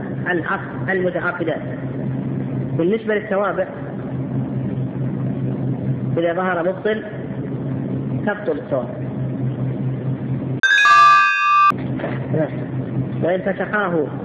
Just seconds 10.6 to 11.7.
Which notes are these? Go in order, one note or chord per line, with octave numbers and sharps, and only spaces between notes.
G6
G#6
D#7
D6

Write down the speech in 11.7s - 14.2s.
وإن فسخاه